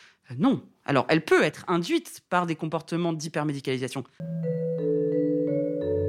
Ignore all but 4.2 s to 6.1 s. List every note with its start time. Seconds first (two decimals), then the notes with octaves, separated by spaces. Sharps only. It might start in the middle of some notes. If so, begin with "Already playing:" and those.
Already playing: E3 C#5
4.43 D3 B4
4.78 D4 A4
5.12 D4 B4
5.47 D3 C#5
5.81 F#2 A4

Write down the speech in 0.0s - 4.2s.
Euh, non. Alors elle peut être induite par des comportements d'hypermédicalisation.